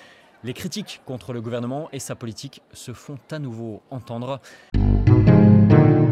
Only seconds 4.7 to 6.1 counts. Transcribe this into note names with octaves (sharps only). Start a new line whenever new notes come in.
G1
G#2 B2
G#2 C3 F3 G#3
A#2 D3 D#3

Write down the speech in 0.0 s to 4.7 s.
Les critiques contre le gouvernement et sa politique se font à nouveau entendre.